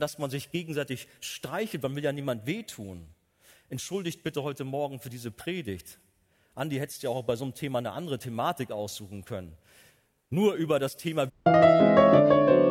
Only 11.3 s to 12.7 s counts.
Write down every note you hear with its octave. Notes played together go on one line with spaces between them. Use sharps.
E3 F5
D#5
E5
G#3 C4
C#5
D3 D5
C#5
F#3 B3 C5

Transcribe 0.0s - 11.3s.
dass man sich gegenseitig streichelt. Man will ja niemand wehtun. Entschuldigt bitte heute Morgen für diese Predigt. Andi, hättest ja auch bei so einem Thema eine andere Thematik aussuchen können. Nur über das Thema